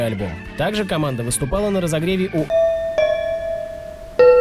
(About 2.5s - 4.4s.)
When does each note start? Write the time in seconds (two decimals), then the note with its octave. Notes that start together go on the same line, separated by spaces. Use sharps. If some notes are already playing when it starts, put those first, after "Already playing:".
Already playing: E5
2.98 D#5
4.19 B4